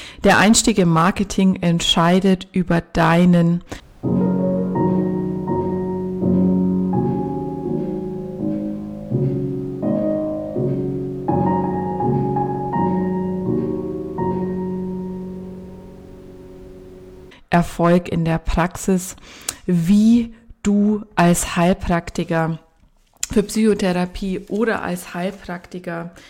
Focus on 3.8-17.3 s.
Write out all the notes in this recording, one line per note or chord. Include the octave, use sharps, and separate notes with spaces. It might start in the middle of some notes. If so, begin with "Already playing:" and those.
F#1 F#2 C#3 G#4
A#4
C#5
A#4
F#1 F#2 D#3 F#3 A#5
F#1 F#2 F#3 A#5
F#1 F#2 C#3 F#3
D#2 C#3 F#3 G#5
G#1 G#2 F#3
G#1 G#2 D#3
C#2 C#3 F#3
G#1 G#2 D#3 D#5
C#2 C#3 F#3
G#1 F#2 C#3 F#3 G#5
A#5
G#5
C#2 C#3 F#3 G#5
G#5
G#1 F#2 F#3 A#5
D#2 D#3 F#3
F#1 F#2 F#3 A#5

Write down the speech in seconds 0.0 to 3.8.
Der Einstieg im Marketing entscheidet über deinen